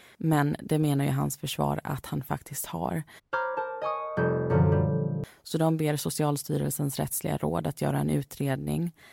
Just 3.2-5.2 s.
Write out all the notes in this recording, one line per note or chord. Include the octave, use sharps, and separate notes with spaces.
C5 A#5 B5 D6 F6 G#6
A#4 C5 A5
D#5 G#5 C#6 D#6
F1 G3 G6
F#2 A#2 D3 E3 F3
G3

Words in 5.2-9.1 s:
Så de ber Socialstyrelsens rättsliga råd att göra en utredning.